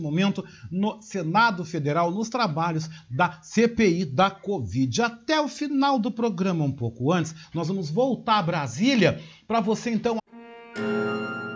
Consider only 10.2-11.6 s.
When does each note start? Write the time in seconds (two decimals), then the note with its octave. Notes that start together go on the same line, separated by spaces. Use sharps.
10.31 A#3
10.76 A2 C3 F#3 G#4 F6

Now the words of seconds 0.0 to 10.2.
momento no Senado Federal, nos trabalhos da CPI da Covid. Até o final do programa, um pouco antes, nós vamos voltar a Brasília para você então